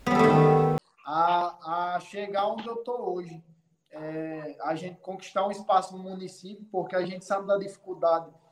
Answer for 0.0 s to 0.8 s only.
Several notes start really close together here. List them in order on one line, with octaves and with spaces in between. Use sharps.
B3 G3 A4 A3 D#3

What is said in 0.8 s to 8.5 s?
a, a chegar onde eu estou hoje. É, a gente conquistar um espaço no município, porque a gente sabe da dificuldade